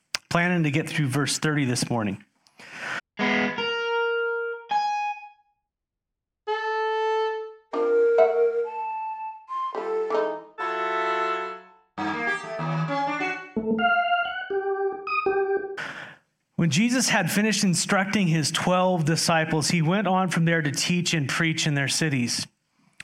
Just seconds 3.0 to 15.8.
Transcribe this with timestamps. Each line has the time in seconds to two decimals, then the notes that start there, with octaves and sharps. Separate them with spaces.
3.20 G#3 B3
3.58 A#4
4.71 G#5
6.48 A4
7.73 C4 D4 F4 A#4
8.18 A3 E5 F#5
8.65 A5
9.49 C6
9.75 G3 F4 A4
10.10 E3 G#3 D#4
10.59 F#3 E4 F4 A4
11.98 G2
12.13 A#3
12.27 G4
12.44 A3
12.59 D#2
12.88 C#4
13.07 D4
13.20 F#4
13.56 A3
13.79 F5
14.25 F#5
14.50 G4
15.07 D#6
15.26 G4